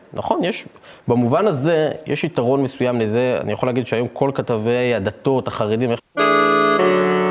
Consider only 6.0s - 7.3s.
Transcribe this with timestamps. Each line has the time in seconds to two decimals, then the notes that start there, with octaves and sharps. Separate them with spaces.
6.16 E3 A3 D4 G#4
6.78 F#2 D3 F#3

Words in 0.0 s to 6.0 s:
נכון, יש, במובן הזה, יש יתרון מסוים לזה, אני יכול להגיד שהיום כל כתבי הדתות, החרדים, איך